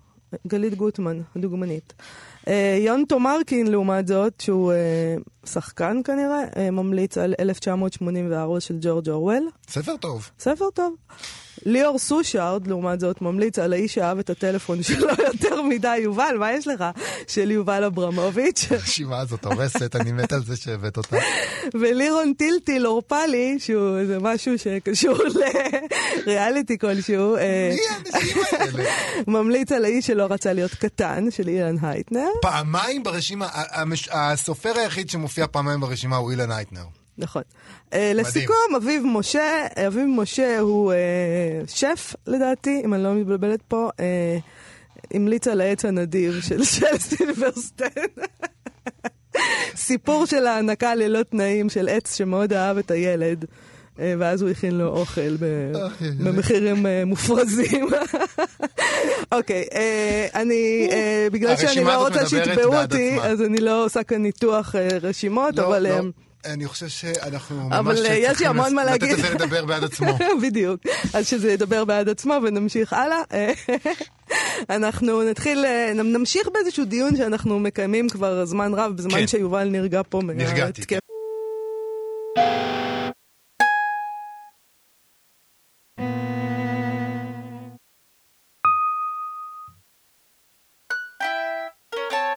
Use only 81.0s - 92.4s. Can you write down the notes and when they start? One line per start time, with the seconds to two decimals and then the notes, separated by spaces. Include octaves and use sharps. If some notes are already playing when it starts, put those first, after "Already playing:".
81.11 A4
82.37 B3 G4 G#4 F5 F#5
83.60 G#5
85.99 A#2 B3
88.65 D#6
90.90 F#6
91.20 E4 E5 G5
91.92 C#4 A#4
92.10 C4 C#5 A5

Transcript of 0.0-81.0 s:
גלית גוטמן, הדוגמנית. אה, יון תומרקין, לעומת זאת, שהוא אה, שחקן כנראה, אה, ממליץ על 1984 של ג'ורג' אורוול. ספר טוב. ספר טוב. ליאור סושארד, לעומת זאת, ממליץ על האיש שאהב את הטלפון שלו יותר מדי. יובל, מה יש לך? של יובל אברמוביץ'. הרשימה הזאת הורסת, אני מת על זה שהבאת אותה. ולירון טילטיל אורפלי, שהוא איזה משהו שקשור לריאליטי כלשהו, אה? ממליץ על האיש שלא רצה להיות קטן, של אילן הייטנר. פעמיים ברשימה, הסופר היחיד שמופיע פעמיים ברשימה הוא אילן אייטנר. נכון. אה, לסיכום, אביב משה, אביב משה הוא אה, שף, לדעתי, אם אני לא מתבלבלת פה, אה, המליץ על העץ הנדיר של של סילברסטיין. סיפור של ההענקה ללא תנאים של עץ שמאוד אהב את הילד. ואז הוא הכין לו אוכל במחירים מופרזים. אוקיי, אני, בגלל שאני לא רוצה שיתבעו אותי. אז אני לא עושה כאן ניתוח רשימות, לא, אבל... אני חושב שאנחנו אבל, ממש אה, יש לי צריכים המון מה לתת להגיד. לזה לדבר בעד עצמו. בדיוק. אז שזה ידבר בעד עצמו ונמשיך הלאה. אנחנו נתחיל, אה, נמשיך באיזשהו דיון שאנחנו מקיימים כבר זמן רב, בזמן כן. שיובל נרגע פה מהתקף כן.